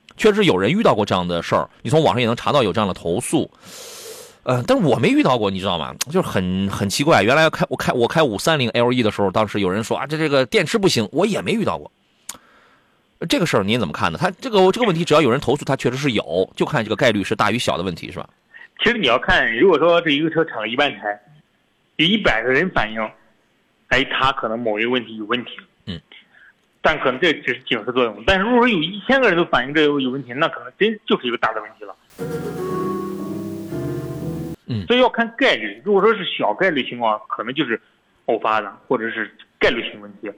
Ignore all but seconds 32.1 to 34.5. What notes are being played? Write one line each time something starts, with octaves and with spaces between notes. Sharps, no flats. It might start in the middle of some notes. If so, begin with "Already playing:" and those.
E2 C#3 F#3 B3 D4 A#4
A#4
G#4
F#4
G2 E3 G3
G#2 E3 G3
E1 D2 C3 D#3 F4
E2 C#3 E3 G#3 B3